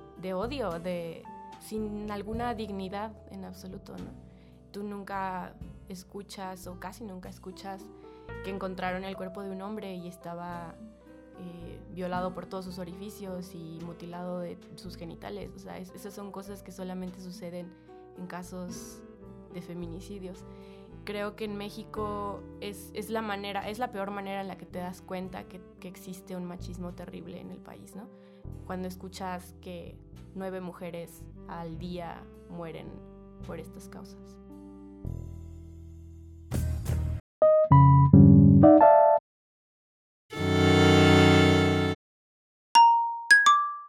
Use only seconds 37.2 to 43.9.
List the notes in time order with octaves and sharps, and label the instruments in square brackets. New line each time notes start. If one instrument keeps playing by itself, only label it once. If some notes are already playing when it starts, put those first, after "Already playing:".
[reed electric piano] D#5
F2 C#3 B5
F2 G#2 D3 G3 C#4
D#4 D5 E5 F#5
D5 E5 F5 A5
[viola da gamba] F#2 D#3 A4
[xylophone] A#5
G#6
D6